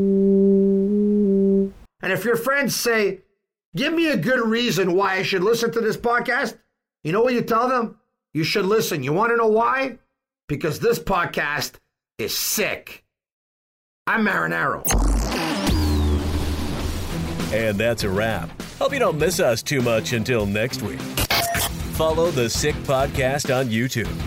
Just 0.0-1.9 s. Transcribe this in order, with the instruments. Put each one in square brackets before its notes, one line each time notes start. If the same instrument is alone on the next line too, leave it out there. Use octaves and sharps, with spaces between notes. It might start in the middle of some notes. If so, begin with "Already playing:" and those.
Already playing: [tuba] G3
G#3
G3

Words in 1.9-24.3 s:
And if your friends say, Give me a good reason why I should listen to this podcast, you know what you tell them? You should listen. You want to know why? Because this podcast is sick. I'm Marinaro. And that's a wrap. Hope you don't miss us too much until next week. Follow the Sick Podcast on YouTube,